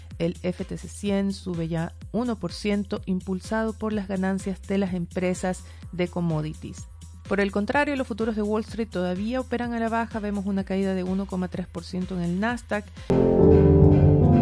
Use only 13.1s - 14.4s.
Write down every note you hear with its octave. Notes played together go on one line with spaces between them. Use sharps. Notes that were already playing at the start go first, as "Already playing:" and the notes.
Already playing: F1 F2 C3 A4
E2 D3 G3 A4
G1 F2 D3
A2 F3 B3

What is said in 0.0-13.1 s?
el FTC 100 sube ya 1%, impulsado por las ganancias de las empresas de commodities. Por el contrario, los futuros de Wall Street todavía operan a la baja, vemos una caída de 1,3% en el Nasdaq